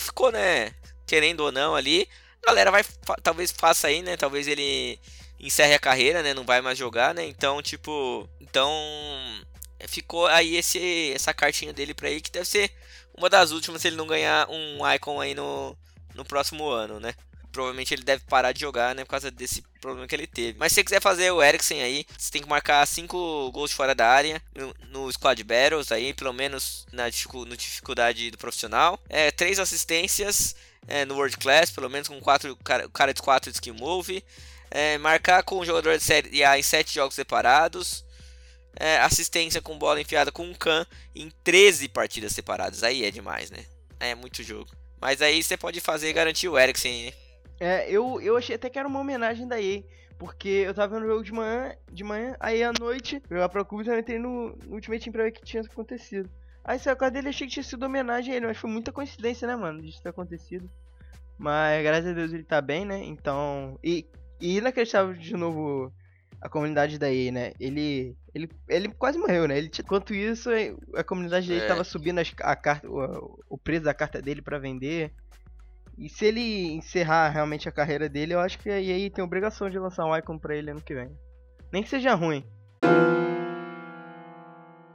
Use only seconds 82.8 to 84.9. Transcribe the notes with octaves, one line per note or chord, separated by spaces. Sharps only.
E3 F3 B3 F4